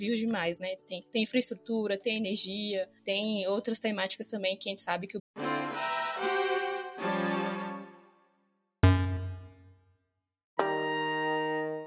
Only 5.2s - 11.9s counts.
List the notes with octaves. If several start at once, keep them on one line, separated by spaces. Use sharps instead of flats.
D3 C4 E4 F4
B4 E5 G5 A#5
F#4 G4 C5 F#5 G5
F3 G3 C#4 C#5 A5
F#2
D#3 G3 A#5